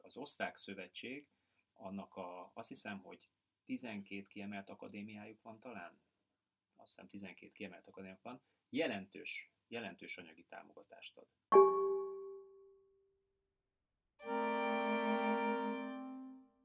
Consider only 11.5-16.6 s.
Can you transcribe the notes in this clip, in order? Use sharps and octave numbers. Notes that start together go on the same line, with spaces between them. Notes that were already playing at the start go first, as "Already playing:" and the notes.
G4 G#5 C#6
A3 C4 A#4 D5 G5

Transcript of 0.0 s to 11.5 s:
Az osztrák szövetség, annak a, azt hiszem, hogy 12 kiemelt akadémiájuk van talán, azt hiszem 12 kiemelt akadémiájuk van, jelentős, jelentős anyagi támogatást ad.